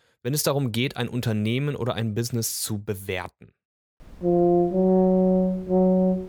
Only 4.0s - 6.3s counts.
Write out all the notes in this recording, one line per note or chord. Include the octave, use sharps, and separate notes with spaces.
F3
F#3
F#3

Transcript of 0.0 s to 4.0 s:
wenn es darum geht, ein Unternehmen oder ein Business zu bewerten.